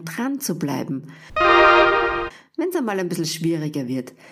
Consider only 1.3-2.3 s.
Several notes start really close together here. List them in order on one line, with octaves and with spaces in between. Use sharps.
D#5 F4 G4 A#4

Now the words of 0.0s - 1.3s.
dran zu bleiben,